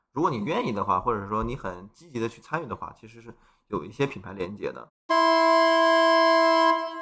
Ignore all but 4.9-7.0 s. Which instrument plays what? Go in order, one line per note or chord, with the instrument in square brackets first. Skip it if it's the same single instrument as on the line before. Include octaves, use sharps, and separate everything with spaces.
[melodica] E4 C6